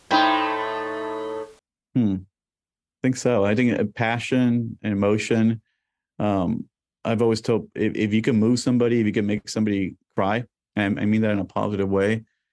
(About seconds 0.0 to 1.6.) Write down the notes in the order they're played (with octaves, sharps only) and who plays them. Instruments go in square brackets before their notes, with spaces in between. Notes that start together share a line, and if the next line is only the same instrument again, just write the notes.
[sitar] A2 A3 D#4 [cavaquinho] C5 G5 B5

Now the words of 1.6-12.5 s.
Hmm. I think so. I think uh, passion and emotion. Um, I've always told if, if you can move somebody, if you can make somebody cry, and I mean that in a positive way,